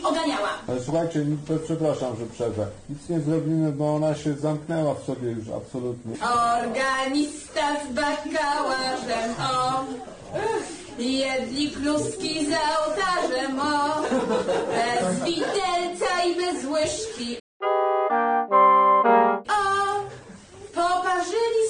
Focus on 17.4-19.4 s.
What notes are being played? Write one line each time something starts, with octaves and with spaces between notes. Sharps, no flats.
G4 G#4 B4 D#5
A#3 D4 G5
G3 C4 D5 C6
G3 G#3 A#3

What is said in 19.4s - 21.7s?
o. Poparzyli